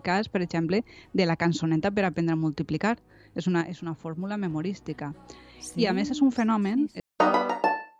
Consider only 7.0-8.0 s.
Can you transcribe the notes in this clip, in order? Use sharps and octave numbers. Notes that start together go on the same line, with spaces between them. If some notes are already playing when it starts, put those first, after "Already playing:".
G3 B3 D#4 A#5
B5
A#5
A5